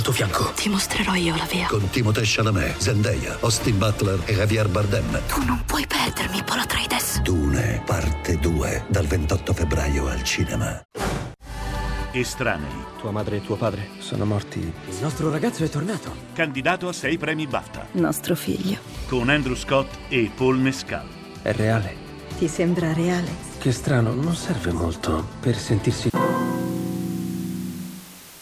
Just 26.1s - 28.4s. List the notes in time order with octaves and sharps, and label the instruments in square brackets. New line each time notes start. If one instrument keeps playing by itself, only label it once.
[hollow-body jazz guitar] F#2 B2 E3 C5 B5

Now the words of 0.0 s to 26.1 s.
al tuo fianco. Ti mostrerò io la via. Con Timothée Chalamet, Zendaya, Austin Butler e Javier Bardem. Tu non puoi perdermi, Paul Atreides. Dune, parte 2, dal 28 febbraio al cinema. Estranei. Tua madre e tuo padre sono morti. Il nostro ragazzo è tornato. Candidato a sei premi BAFTA. Nostro figlio. Con Andrew Scott e Paul Mescal. È reale. Ti sembra reale? Che strano, non serve molto per sentirsi